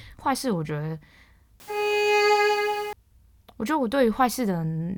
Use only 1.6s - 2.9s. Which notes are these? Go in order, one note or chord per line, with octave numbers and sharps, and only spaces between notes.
G#4